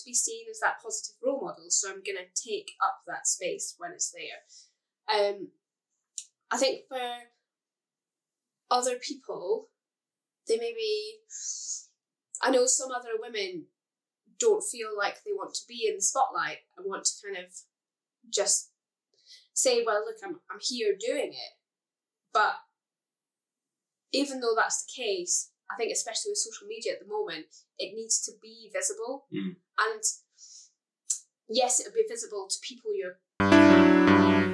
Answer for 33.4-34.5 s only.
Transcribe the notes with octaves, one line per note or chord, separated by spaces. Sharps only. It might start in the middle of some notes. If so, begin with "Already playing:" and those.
Already playing: G2
D4 E4
F#3
G2